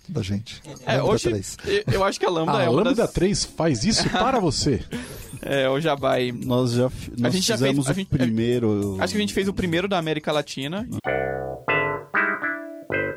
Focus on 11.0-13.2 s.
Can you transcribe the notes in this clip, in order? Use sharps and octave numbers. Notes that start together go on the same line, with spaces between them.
C2 D4 F#5
G#1 D3 B4 E5 F5 A5
G3 G#3 D#4 E4
D4 E4
G1 B4 C5